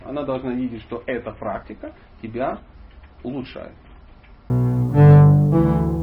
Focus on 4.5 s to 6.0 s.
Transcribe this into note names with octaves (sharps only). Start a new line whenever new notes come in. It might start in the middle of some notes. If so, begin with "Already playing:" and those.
Already playing: B1 B2
G1 G2 D3
D2 E3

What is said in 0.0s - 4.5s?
Она должна видеть, что эта практика тебя улучшает.